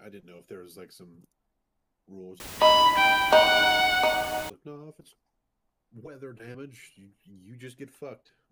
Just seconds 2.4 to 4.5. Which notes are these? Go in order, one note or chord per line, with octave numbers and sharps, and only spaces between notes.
D#4 B5
G5
D#4 F#5
D#4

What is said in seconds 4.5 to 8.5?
Like, no, if it's weather damage, you you just get fucked.